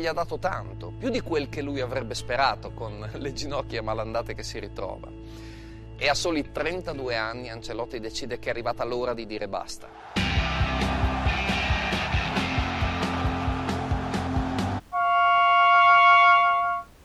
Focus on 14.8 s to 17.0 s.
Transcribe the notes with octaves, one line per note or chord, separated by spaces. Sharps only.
F5 C#6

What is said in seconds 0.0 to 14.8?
ha dato tanto, più di quel che lui avrebbe sperato con le ginocchia malandate che si ritrova. E a soli 32 anni Ancelotti decide che è arrivata l'ora di dire basta.